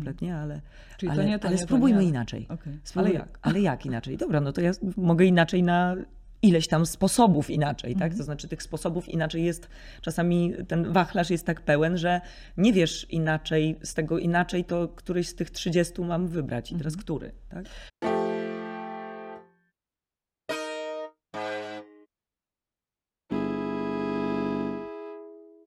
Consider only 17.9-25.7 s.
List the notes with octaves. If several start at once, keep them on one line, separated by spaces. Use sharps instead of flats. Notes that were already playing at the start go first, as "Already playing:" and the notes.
F3 A3 G4
D#4 A#4 D#5
G#2
G1 E4 G#4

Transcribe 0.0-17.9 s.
kompletnie, ale, Czyli ale, to nie, to ale nie, spróbujmy nie. inaczej. Okay. ale jak? Ale jak inaczej? Dobra, no to ja mogę inaczej na ileś tam sposobów inaczej, tak? Mhm. To znaczy tych sposobów inaczej jest, czasami ten wachlarz jest tak pełen, że nie wiesz inaczej, z tego inaczej to któryś z tych 30 mam wybrać i teraz mhm. który, tak?